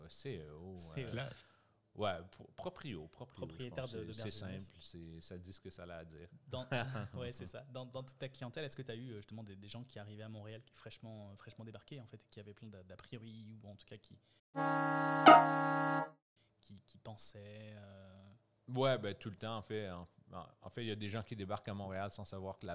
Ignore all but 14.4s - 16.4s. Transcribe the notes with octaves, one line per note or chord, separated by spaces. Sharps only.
D#3 C#4
D#4 F5 F#5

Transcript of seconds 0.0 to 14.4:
euh, CEO. CEO. euh, Classe. Ouais, pro- proprio, proprio. Propriétaire de- C'est- C'est de jeunesse. simple, c'est- ça dit ce que ça a à dire. dans, Ouais, c'est ça. Dans, dans toute ta clientèle, est-ce que tu as eu euh, justement des, des gens qui arrivaient à Montréal qui fraîchement, euh, fraîchement débarqués en fait, et qui avaient plein d'a d'a priori ou en tout cas qui,